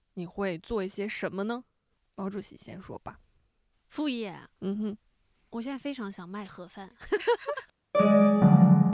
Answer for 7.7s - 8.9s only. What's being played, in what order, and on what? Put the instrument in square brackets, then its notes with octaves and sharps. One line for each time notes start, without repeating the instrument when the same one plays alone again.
[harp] G#3 D5
[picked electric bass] D3 F3 F#3